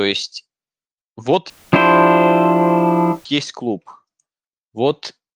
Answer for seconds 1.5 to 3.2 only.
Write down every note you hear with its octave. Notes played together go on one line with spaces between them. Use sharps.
F3 D4 E4 G4 C5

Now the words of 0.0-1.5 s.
есть вот